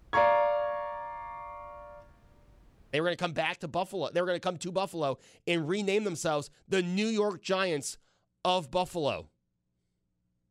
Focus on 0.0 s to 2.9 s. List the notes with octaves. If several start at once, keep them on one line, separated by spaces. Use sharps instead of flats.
D5 F5 A#5 C#6 G#6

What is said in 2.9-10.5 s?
they were going to come back to Buffalo. They were going to come to Buffalo and rename themselves the New York Giants of Buffalo.